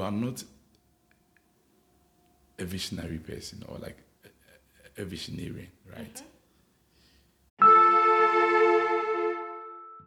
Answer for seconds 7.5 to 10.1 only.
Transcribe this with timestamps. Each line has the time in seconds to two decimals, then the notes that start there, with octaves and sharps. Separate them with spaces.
7.62 F4 A4 E6